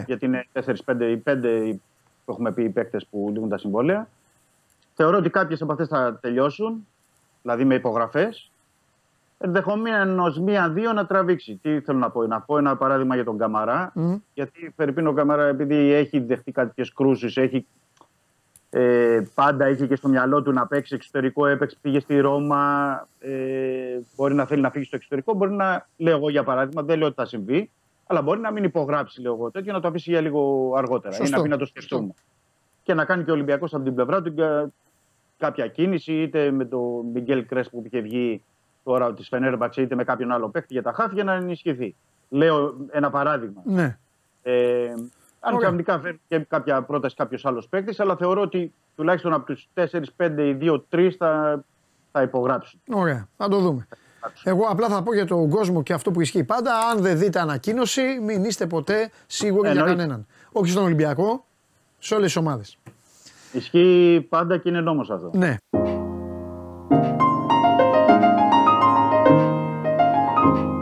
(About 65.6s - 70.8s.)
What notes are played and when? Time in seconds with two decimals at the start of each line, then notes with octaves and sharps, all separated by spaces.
65.73 F2 F3 G#3 D#5
66.90 C3 D#3 A#3 D#4 F5
67.20 C6
67.50 A#5
67.63 F5
67.79 C5
67.93 D#5
68.08 A#2 G#3 D#4 F5
68.23 F5
68.38 G#5
68.52 A#5
68.67 D#6
68.81 C6
68.96 A#5
69.11 D#5
69.25 D#3 A#3 D#4 C5
69.84 D#5
69.99 F5
70.14 G#5
70.28 A#5
70.36 D#6
70.43 F2 D#3 G#3 C4 C6